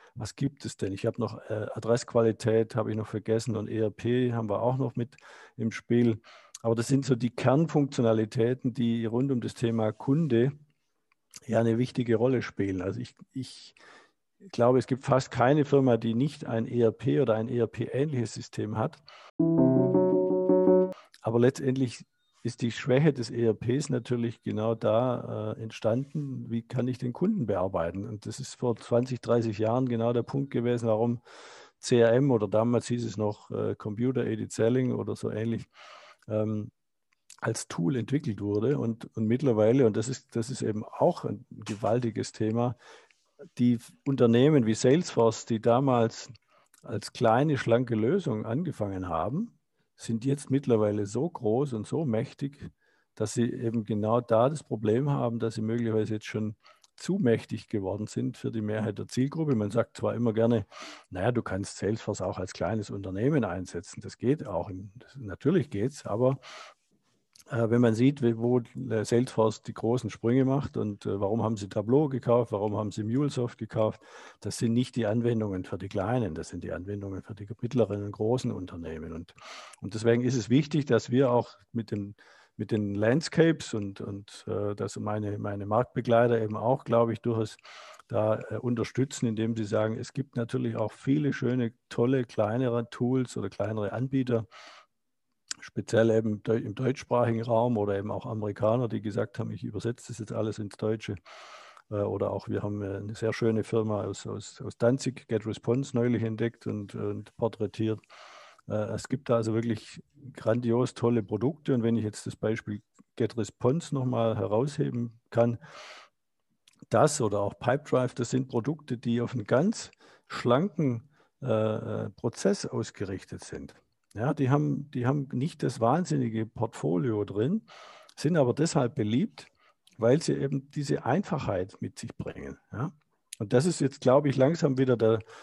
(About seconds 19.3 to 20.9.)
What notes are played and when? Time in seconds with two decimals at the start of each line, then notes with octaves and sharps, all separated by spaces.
19.39 E3
19.58 C3
19.76 F#3
19.94 F#3
20.12 F#3
20.30 F#3
20.49 F#3
20.67 F#3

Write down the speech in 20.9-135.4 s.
Aber letztendlich ist die Schwäche des ERPs natürlich genau da äh, entstanden, wie kann ich den Kunden bearbeiten? Und das ist vor 20, 30 Jahren genau der Punkt gewesen, warum CRM oder damals hieß es noch äh, Computer Aided Selling oder so ähnlich, ähm, als Tool entwickelt wurde. Und, und mittlerweile, und das ist, das ist eben auch ein gewaltiges Thema, die Unternehmen wie Salesforce, die damals als kleine, schlanke Lösung angefangen haben, sind jetzt mittlerweile so groß und so mächtig, dass sie eben genau da das Problem haben, dass sie möglicherweise jetzt schon zu mächtig geworden sind für die Mehrheit der Zielgruppe. Man sagt zwar immer gerne, naja, du kannst Salesforce auch als kleines Unternehmen einsetzen. Das geht auch. Natürlich geht es, aber wenn man sieht, wo Salesforce die großen Sprünge macht und äh, warum haben sie Tableau gekauft, warum haben sie MuleSoft gekauft, das sind nicht die Anwendungen für die kleinen, das sind die Anwendungen für die mittleren und großen Unternehmen. Und, und deswegen ist es wichtig, dass wir auch mit den, mit den Landscapes und, und äh, dass meine, meine Marktbegleiter eben auch, glaube ich, durchaus da äh, unterstützen, indem sie sagen, es gibt natürlich auch viele schöne, tolle, kleinere Tools oder kleinere Anbieter, speziell eben im deutschsprachigen Raum oder eben auch Amerikaner, die gesagt haben, ich übersetze das jetzt alles ins Deutsche. Äh, oder auch wir haben eine sehr schöne Firma aus, aus, aus Danzig, GetResponse, neulich entdeckt und, und porträtiert. Äh, es gibt da also wirklich grandios tolle Produkte. Und wenn ich jetzt das Beispiel GetResponse nochmal herausheben kann, das oder auch Pipedrive, das sind Produkte, die auf einen ganz schlanken äh, Prozess ausgerichtet sind. Ja, die haben, die haben nicht das wahnsinnige Portfolio drin, sind aber deshalb beliebt, weil sie eben diese Einfachheit mit sich bringen. Ja? Und das ist jetzt, glaube ich, langsam wieder der,